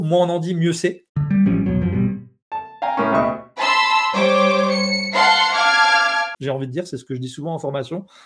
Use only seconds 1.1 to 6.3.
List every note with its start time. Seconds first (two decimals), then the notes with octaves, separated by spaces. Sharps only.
1.16 D3
1.31 G3
1.46 A1 F3 G3 C#4
1.66 A#1 E2 B2 F#3
1.80 F#2 F3 F#3
1.92 G#1 B2 G3
2.52 A5
2.82 F5 G5 G#5 A#5
2.97 A2 A#3 C#4
3.12 D2 B2 G4 E5 C#6
3.57 A5 B5 C6 E6
4.13 G3 C5 C#5 D6
4.71 C#7
5.13 F5 F#5 A5 C6 C7 C#7
5.54 F5 A5 D6 F6 G#6